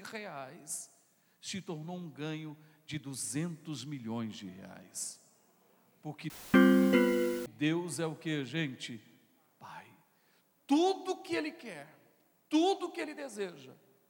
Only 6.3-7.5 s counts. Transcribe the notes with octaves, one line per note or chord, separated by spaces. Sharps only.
G3 C4 F4 C5
B3 F4 B4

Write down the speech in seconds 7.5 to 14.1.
Deus é o que, gente? Pai. Tudo que Ele quer, tudo que Ele deseja,